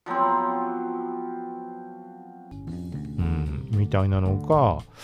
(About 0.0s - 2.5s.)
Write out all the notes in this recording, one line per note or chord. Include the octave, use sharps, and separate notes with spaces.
F3 F#3 B3 C4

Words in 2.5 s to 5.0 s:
うん、みたいなのが